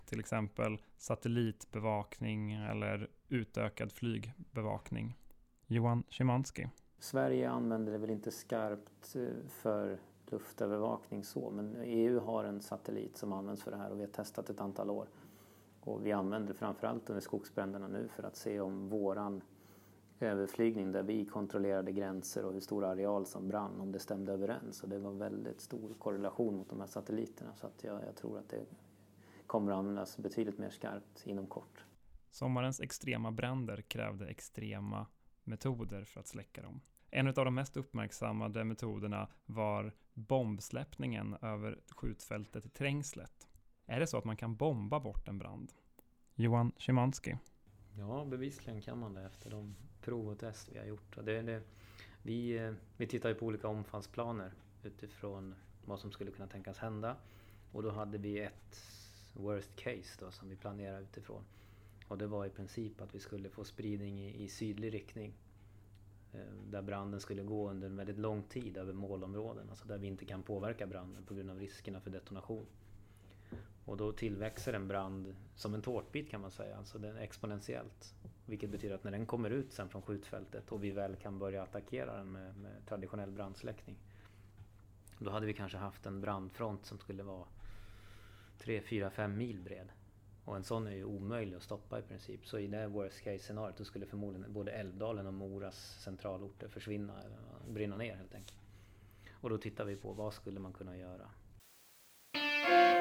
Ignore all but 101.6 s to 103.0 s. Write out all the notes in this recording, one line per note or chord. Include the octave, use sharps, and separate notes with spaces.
D4
B3 F4 C5 C#5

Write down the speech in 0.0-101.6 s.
Till exempel satellitbevakning eller utökad flygbevakning? Johan Szymanski. Sverige använder det väl inte skarpt eh, för luftövervakning så, men EU har en satellit som används för det här och vi har testat ett antal år. Och vi använder framförallt under skogsbränderna nu för att se om våran överflygning där vi kontrollerade gränser och hur stor areal som brann, om det stämde överens. Och det var väldigt stor korrelation mot de här satelliterna så att jag, jag tror att det kommer att användas betydligt mer skarpt inom kort. Sommarens extrema bränder krävde extrema metoder för att släcka dem. En av de mest uppmärksammade metoderna var bombsläppningen över skjutfältet i Trängslet. Är det så att man kan bomba bort en brand? Johan Szymanski. Ja, bevisligen kan man det efter de prov och test vi har gjort. Det, det, vi, eh, vi tittar ju på olika omfallsplaner utifrån vad som skulle kunna tänkas hända. Och då hade vi ett worst case då, som vi planerade utifrån. Och det var i princip att vi skulle få spridning i, i sydlig riktning. Eh, där branden skulle gå under en väldigt lång tid över målområden. Alltså där vi inte kan påverka branden på grund av riskerna för detonation. Och då tillväxer en brand som en tårtbit kan man säga, alltså den exponentiellt. Vilket betyder att när den kommer ut sen från skjutfältet och vi väl kan börja attackera den med, med traditionell brandsläckning. Då hade vi kanske haft en brandfront som skulle vara 3, 4, 5 mil bred. Och en sån är ju omöjlig att stoppa i princip. Så i det worst case scenariot då skulle förmodligen både Älvdalen och Moras centralorter försvinna, eller brinna ner helt enkelt. Och då tittar vi på vad skulle man kunna göra?